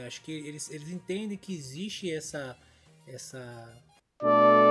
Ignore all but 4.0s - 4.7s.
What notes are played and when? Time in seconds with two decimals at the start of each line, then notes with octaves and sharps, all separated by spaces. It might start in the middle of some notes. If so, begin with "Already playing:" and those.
4.23 B2 A3 D4 A4 D5